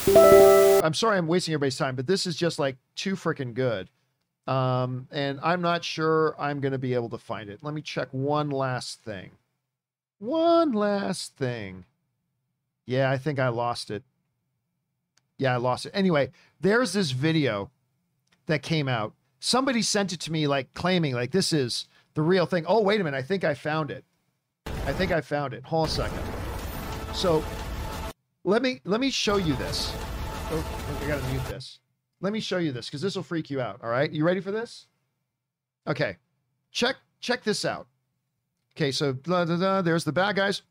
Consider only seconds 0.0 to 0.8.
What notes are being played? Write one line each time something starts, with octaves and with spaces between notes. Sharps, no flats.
G4
E5
D5
G4
E5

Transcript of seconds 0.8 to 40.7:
I'm sorry, I'm wasting everybody's time, but this is just like too freaking good. Um, and I'm not sure I'm going to be able to find it. Let me check one last thing. One last thing. Yeah, I think I lost it. Yeah, I lost it. Anyway, there's this video that came out. Somebody sent it to me, like claiming, like, this is the real thing. Oh, wait a minute. I think I found it. I think I found it. Hold on a second. So let me let me show you this. Oh, I gotta mute this. Let me show you this because this will freak you out. All right, you ready for this? Okay, check check this out. Okay, so blah, blah, blah, there's the bad guys.